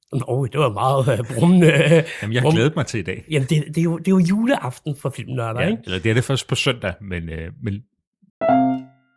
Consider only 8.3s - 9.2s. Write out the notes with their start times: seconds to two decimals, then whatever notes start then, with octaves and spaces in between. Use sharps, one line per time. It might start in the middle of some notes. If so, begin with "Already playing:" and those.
8.41 E5
8.48 C3 F5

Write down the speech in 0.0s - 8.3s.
Åh, det var meget øh, brummende. Jamen, jeg har glædet mig til i dag. Jamen, det, det, er jo, det er jo juleaften for filmnørder, Ja, ikke? eller det er det først på søndag, men, øh, men